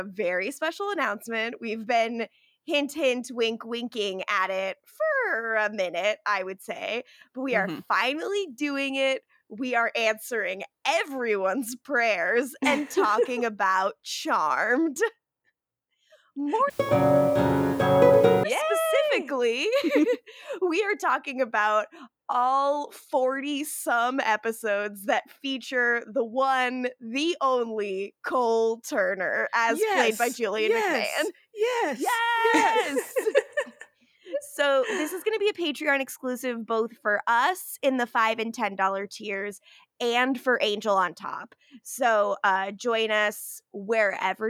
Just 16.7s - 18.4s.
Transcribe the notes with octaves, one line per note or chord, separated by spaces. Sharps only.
C#5
F2 C#3 F#3 D5
F2 C#3 F#3
F2 C#3 F#3 C#5
B4
A4
C#3 F#3 A#4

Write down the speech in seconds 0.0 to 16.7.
very special announcement we've been hint hint wink winking at it for a minute i would say but we are Mhm. finally doing it we are answering everyone's prayers and talking about charmed more